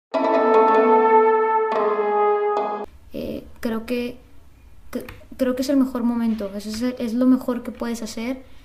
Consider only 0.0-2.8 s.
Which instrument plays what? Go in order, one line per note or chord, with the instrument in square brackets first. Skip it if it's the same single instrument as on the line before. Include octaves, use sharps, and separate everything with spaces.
[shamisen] C#4 E4 [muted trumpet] A4
[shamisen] E4
B3 D#4
A3 C#4
A3
B3
A3
[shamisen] G#3 [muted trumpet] G#4
[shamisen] G#3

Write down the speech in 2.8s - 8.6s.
eh, creo que creo que es el mejor momento, es, es lo mejor que puedes hacer,